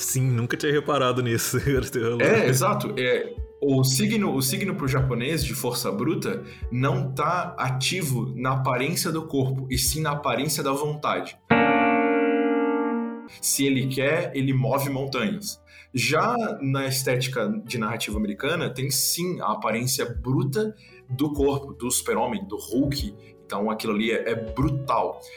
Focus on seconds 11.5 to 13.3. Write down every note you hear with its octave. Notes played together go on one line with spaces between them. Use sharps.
A#3 C#4 D4